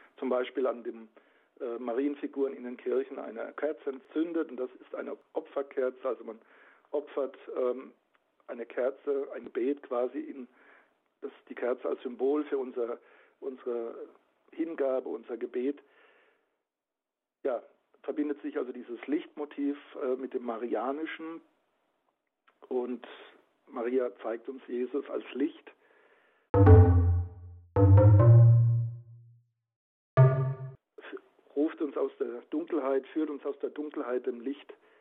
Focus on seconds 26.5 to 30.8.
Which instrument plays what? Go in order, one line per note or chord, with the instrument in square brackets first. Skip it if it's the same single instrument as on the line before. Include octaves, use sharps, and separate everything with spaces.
[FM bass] G2
F2
G2
G#2
A#2
C3